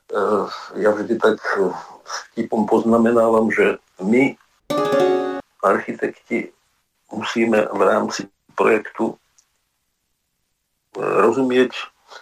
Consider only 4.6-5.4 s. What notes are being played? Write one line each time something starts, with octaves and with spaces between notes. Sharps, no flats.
D4
G#4
D4
C#4
F#4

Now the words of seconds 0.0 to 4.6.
Ja vždy tak vtipom poznamenávam, že my,